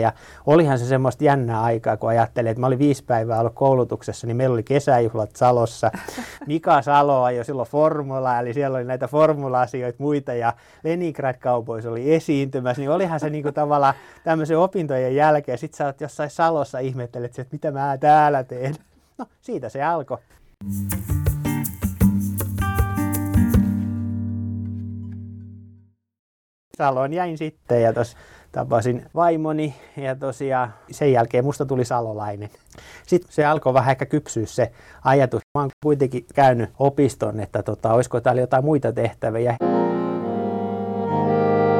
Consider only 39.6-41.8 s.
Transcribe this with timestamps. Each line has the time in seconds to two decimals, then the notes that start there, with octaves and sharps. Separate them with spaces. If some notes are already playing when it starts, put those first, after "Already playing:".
Already playing: A#2 F3 G#3 C4
39.72 A#4
39.94 C5
40.16 G#2 G3 A#3
41.04 G#2 D#3 A#3 A#4
41.26 G4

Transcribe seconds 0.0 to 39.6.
Ja olihan se semmoista jännää aikaa, kun ajattelin, että mä olin viisi päivää ollut koulutuksessa, niin meillä oli kesäjuhlat Salossa. Mika Salo ajoi silloin formula, eli siellä oli näitä formula-asioita muita ja Leningrad Cowboys oli esiintymässä, niin olihan se niinku tavallaan tämmöisen opintojen jälkeen. Sitten sä oot jossain Salossa ihmettelet, että mitä mä täällä teen. No siitä se alkoi. Saloon jäin sitten ja tos tapasin vaimoni ja tosiaan sen jälkeen musta tuli salolainen. Sitten se alkoi vähän ehkä kypsyä se ajatus. Mä oon kuitenkin käynyt opiston, että tota, olisiko täällä jotain muita tehtäviä.